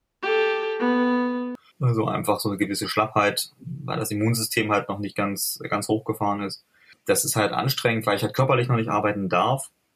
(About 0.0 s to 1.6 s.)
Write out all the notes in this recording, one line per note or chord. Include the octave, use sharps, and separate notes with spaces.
G4 A4
B3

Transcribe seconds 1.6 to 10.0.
Also einfach so eine gewisse Schlappheit, weil das Immunsystem halt noch nicht ganz, ganz hochgefahren ist. Das ist halt anstrengend, weil ich halt körperlich noch nicht arbeiten darf.